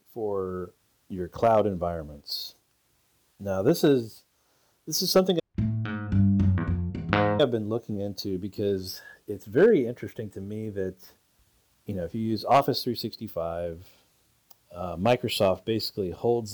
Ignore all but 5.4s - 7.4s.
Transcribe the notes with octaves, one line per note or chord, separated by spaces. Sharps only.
A2
G#2
G2
F#2
E2
F2
E2
G2
G#2